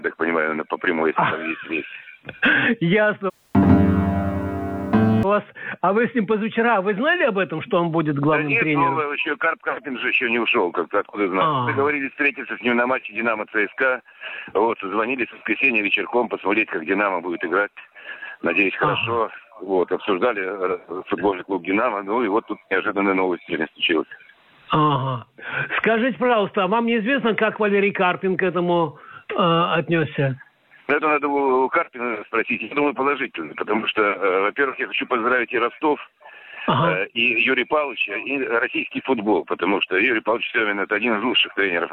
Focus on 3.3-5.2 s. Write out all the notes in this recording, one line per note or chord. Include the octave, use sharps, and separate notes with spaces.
G2
F2
G2
A2